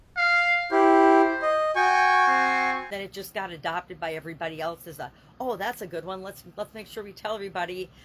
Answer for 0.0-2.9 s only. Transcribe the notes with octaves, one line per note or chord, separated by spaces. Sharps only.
F5
E4 G4 C5
D#5
F#4 G5 G#5 C#6
C4